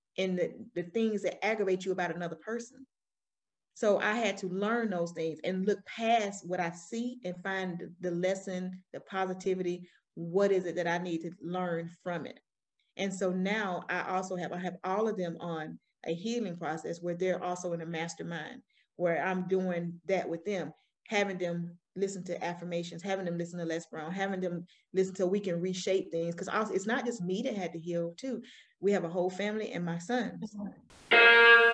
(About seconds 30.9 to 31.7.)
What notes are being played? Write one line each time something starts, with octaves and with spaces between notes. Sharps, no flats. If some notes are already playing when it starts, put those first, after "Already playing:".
A#4 F5